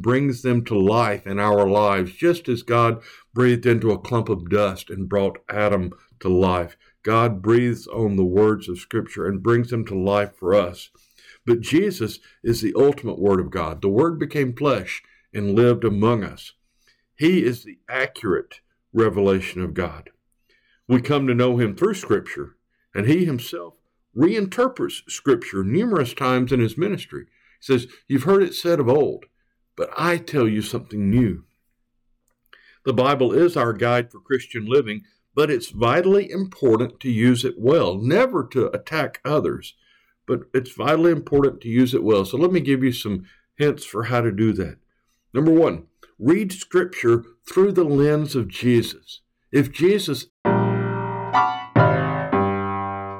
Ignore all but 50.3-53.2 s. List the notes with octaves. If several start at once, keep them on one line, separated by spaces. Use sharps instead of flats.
A#1 G3
F#5 A5 B5 C#6 D6 F6
G#1 C3 D#5 F5 B5 F6
G2